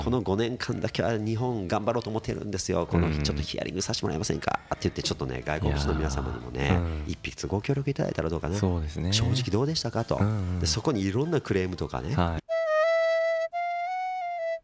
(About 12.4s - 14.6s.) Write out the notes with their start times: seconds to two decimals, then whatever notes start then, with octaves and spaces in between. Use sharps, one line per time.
12.49 E5
12.66 D#5
12.83 E5
13.53 F5
13.87 F#5
14.21 F5
14.38 E5